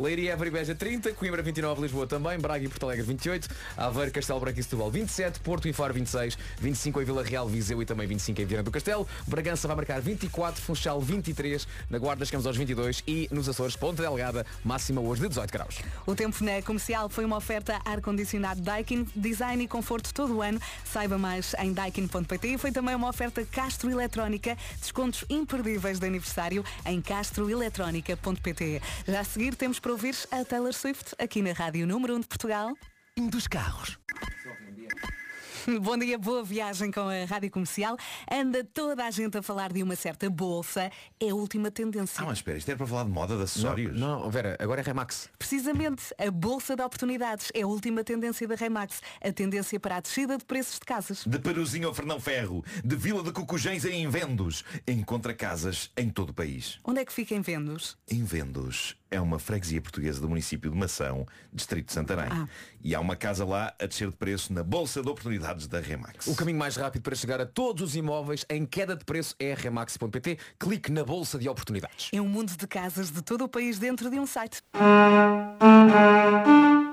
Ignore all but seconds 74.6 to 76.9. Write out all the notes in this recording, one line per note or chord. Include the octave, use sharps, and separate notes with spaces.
G#3
A3
G#3
D4